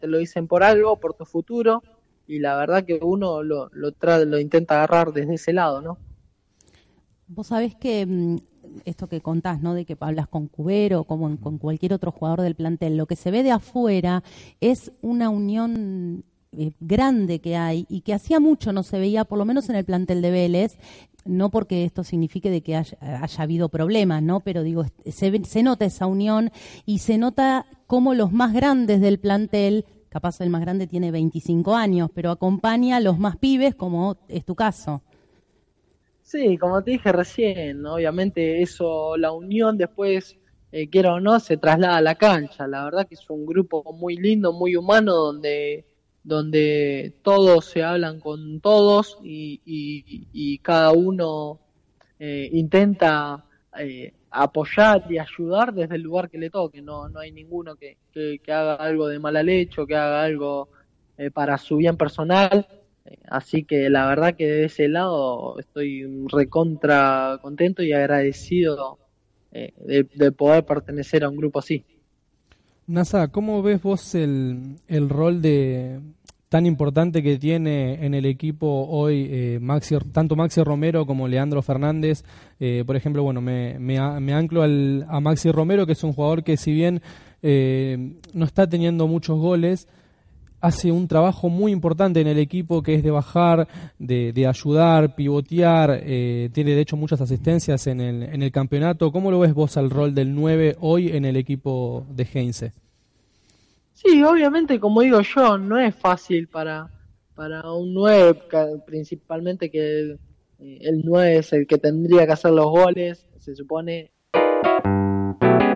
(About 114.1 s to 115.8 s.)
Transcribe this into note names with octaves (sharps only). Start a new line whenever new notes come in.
D#4 F4 G#4 A#4 B4 D5
E4 F#4 C#5 D#5 F5
G2
B2 F#3 A3 E4 G4
G#3 B3 C#4 G4 G#4 B4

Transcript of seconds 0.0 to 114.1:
te lo dicen por algo, por tu futuro, y la verdad que uno lo, lo, lo intenta agarrar desde ese lado, ¿no? Vos sabés que mm, esto que contás, ¿no? De que hablas con Cubero, como con cualquier otro jugador del plantel, lo que se ve de afuera es una unión eh, grande que hay y que hacía mucho no se veía, por lo menos en el plantel de Vélez, no porque esto signifique de que haya, habido problemas, ¿no? Pero digo, se, se nota esa unión y se nota cómo los más grandes del plantel capaz el más grande tiene 25 años, pero acompaña a los más pibes, como es tu caso. Sí, como te dije recién, obviamente eso, la unión después, eh, quiera o no, se traslada a la cancha. La verdad que es un grupo muy lindo, muy humano, donde donde todos se hablan con todos y, y, cada uno eh, intenta eh, apoyar y ayudar desde el lugar que le toque. No, no hay ninguno que, que, haga algo de mala leche o que haga algo eh, para su bien personal. Así que la verdad que de ese lado estoy recontra contento y agradecido de, de poder pertenecer a un grupo así. Nasa, ¿cómo ves vos el, el rol de, tan importante que tiene en el equipo hoy eh, Maxi, tanto Maxi Romero como Leandro Fernández. Eh, por ejemplo, bueno, me, me, anclo al, a Maxi Romero, que es un jugador que si bien eh, no está teniendo muchos goles, hace un trabajo muy importante en el equipo que es de bajar, de, ayudar, pivotear, tiene de hecho muchas asistencias en el, en el campeonato. ¿Cómo lo ves vos al rol del 9 hoy en el equipo de Heinze? Sí, obviamente, como digo yo, no es fácil para, para un 9, principalmente que eh, el 9 es el que tendría que hacer los goles, se supone,